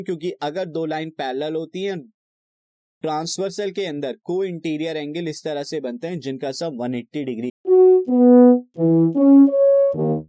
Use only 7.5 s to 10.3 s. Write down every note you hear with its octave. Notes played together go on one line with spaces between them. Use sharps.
F#4
B3
E3
C#4
C#5
D#2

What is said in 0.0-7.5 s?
क्योंकि अगर दो लाइन पैरेलल होती हैं ट्रांसवर्सल के अंदर को इंटीरियर एंगल इस तरह से बनते हैं, जिनका सम 180 डिग्री